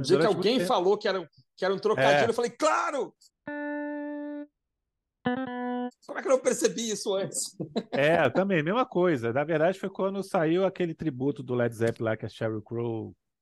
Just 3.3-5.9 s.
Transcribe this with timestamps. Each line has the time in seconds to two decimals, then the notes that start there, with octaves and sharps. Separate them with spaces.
3.47 D4
5.26 B3
5.37 C4
5.47 B3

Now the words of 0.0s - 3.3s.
O dia que alguém falou que era, que era um trocadilho, é. eu falei, claro!